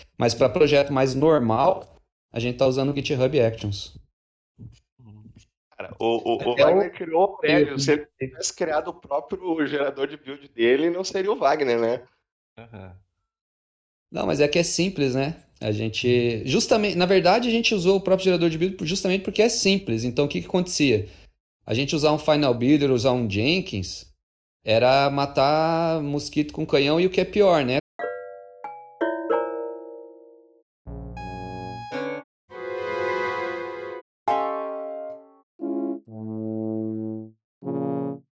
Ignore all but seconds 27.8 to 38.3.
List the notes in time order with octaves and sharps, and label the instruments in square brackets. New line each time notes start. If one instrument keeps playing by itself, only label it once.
[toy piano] B4 D5 F5
G#5
E4 F4 C#5 D5 E5
A#4 C5 D5 G#5 A#5
[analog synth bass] A#1 [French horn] C#3
[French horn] F#2 [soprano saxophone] G#5
[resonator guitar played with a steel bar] D3 C#4 [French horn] B4
[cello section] F4 F#4 G#4 B4 C5
[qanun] C#4 G4 A4 [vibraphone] D#5 [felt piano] F5 C6 [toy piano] G#5
[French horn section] G#3 C#4 E4 F4
A2
A#2 C#3 F3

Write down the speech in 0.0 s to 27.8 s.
Mas para projeto mais normal, a gente está usando o GitHub Actions. Cara, o, o, o Wagner criou o prédio. Se ele tivesse criado o próprio gerador de build dele, não seria o Wagner, né? Uhum. Não, mas é que é simples, né? A gente. Justamente. Na verdade, a gente usou o próprio gerador de build justamente porque é simples. Então, o que, que acontecia? A gente usar um Final Builder, usar um Jenkins, era matar mosquito com canhão e o que é pior, né?